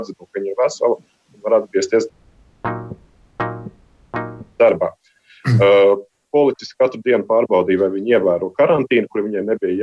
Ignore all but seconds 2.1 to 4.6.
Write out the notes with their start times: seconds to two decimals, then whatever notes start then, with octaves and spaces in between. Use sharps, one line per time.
2.65 A#2 F#3 A#3 D#4
3.40 A#2 F#3 A#3 D#4
4.14 A#2 F#3 A#3 D#4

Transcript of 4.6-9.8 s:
darbā. Uh, policists katru dienu pārbaudīja, vai viņi ievēro karantīnu, kur viņiem nebija